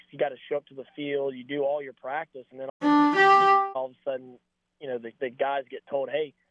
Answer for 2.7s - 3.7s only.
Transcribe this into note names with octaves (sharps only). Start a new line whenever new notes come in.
D4
G4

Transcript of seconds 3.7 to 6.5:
all of a sudden, you know, the, the guys get told, "Hey,